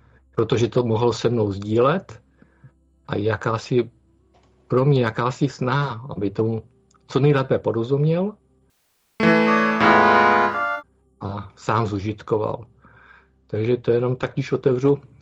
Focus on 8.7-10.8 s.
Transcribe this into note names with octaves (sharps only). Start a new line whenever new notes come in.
E3 A3
D4 C#5 D#6
E2 A2 G#3 B3 F4
D4 F5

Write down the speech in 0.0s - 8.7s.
protože to mohl se mnou sdílet a jakási pro mě jakási snaha, aby tomu co nejlépe porozuměl